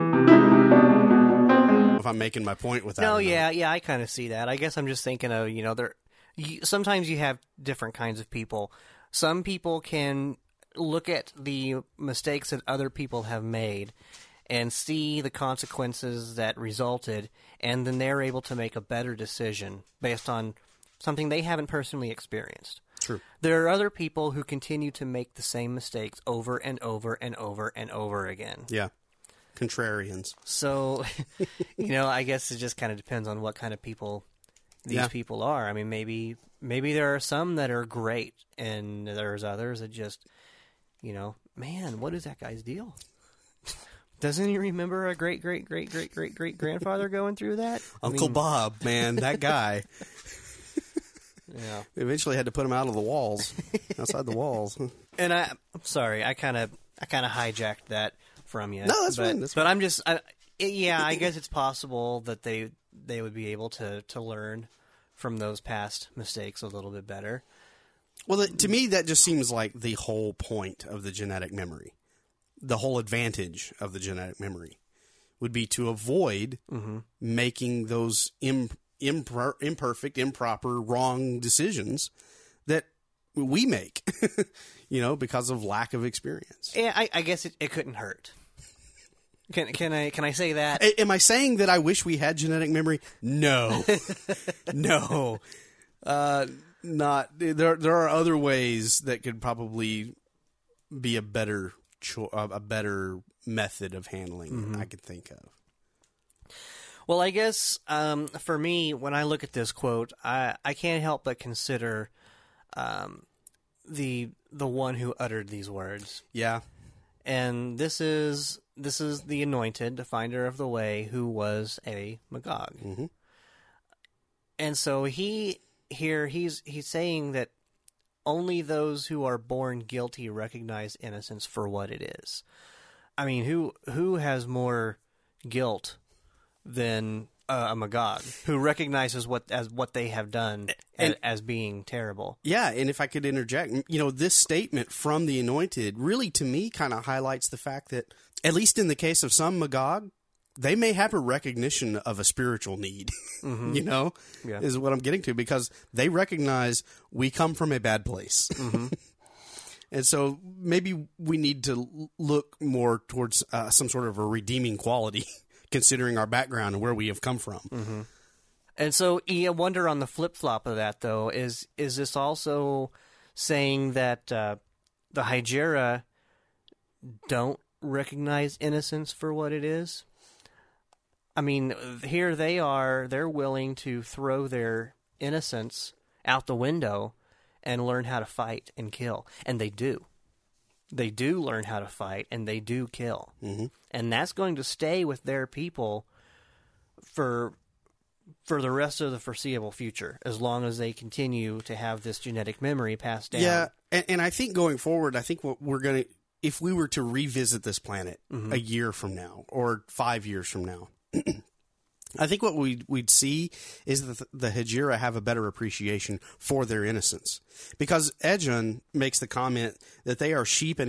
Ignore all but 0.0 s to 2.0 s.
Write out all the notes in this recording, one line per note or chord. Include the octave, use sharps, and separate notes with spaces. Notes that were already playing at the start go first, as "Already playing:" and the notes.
Already playing: E3
C3
E4
G#3 D#4
C3
B2 D4
G#3
B2
B2
B2 C4
G#3